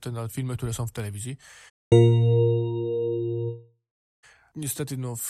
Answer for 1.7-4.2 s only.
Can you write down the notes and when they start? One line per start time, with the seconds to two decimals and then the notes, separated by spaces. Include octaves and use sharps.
1.92 A#2 F4 A#4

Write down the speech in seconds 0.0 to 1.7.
na filmy, które są w telewizji.